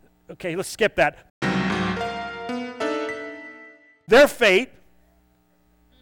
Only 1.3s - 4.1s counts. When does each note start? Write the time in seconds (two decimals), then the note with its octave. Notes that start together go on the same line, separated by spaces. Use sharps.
1.42 C#2 C3 D#3 F#3 G3 A#6
1.68 C#2 G#2 F#3
1.97 A#4 F5
2.49 B3
2.80 D4 D#4 A4 E5
3.09 B6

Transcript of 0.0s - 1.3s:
Okay, let's skip that.